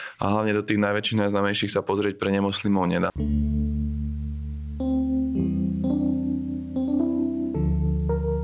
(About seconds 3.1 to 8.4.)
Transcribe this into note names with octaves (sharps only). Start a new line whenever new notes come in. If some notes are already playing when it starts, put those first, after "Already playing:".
D2 D3 A3
C4
E2 E3 G3
C4
D4
C4
D4
E4
D2 D3 F3 A4
A#4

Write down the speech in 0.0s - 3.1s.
A hlavne do tých najväčších, najznámejších sa pozrieť pre nemoslimov nedá.